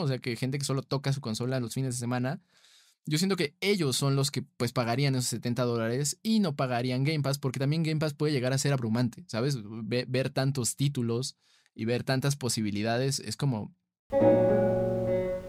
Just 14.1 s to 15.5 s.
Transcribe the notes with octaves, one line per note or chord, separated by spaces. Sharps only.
C#4
A#2 F#3 B3 D#4
G#3
F#3